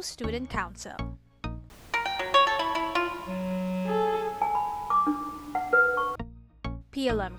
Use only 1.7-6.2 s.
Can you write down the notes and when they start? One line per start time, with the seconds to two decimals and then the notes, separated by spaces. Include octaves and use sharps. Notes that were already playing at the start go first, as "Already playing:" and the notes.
1.94 A#4
2.06 G5
2.19 F#3
2.34 C#5
2.47 A4
2.59 E4
2.75 E4
2.95 F4
3.28 F#3
3.85 G#4 A4
4.42 G#5
4.55 B5
4.90 D6
5.07 D4
5.55 F#5
5.73 B4
5.97 C#6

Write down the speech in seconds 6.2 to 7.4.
PLM